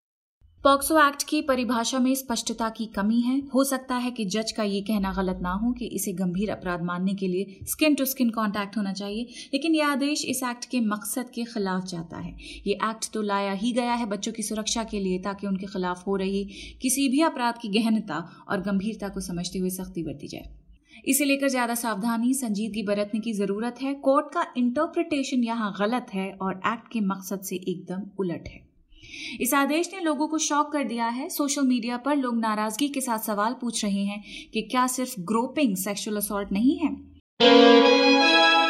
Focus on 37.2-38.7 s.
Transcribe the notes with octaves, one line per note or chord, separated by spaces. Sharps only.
A#3 C#4 B4
G#5
E4 E6 G#6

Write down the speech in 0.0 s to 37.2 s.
POCSO act की परिभाषा में स्पष्टता की कमी है। हो सकता है कि जज का ये कहना गलत ना हो कि इसे गंभीर अपराध मानने के लिए स्किन टू स्किन कांटेक्ट होना चाहिए लेकिन यह आदेश इस एक्ट के मकसद के खिलाफ जाता है। ये एक्ट तो लाया ही गया है बच्चों की सुरक्षा के लिए ताकि उनके खिलाफ हो रही किसी भी अपराध की गहनता और गंभीरता को समझते हुए सख्ती बरती जाए। इसे लेकर ज़्यादा सावधानी, संजीदगी बरतने की ज़रूरत है। कोर्ट का इंटरप्रिटेशन यहाँ गलत है और एक्ट के मकसद से एकदम उलट है। इस आदेश ने लोगों को शॉक कर दिया है। सोशल मीडिया पर लोग नाराज़गी के साथ सवाल पूछ रहे हैं कि क्या सिर्फ़ ग्रोपिंग सेक्सुअल असॉल्ट नहीं है?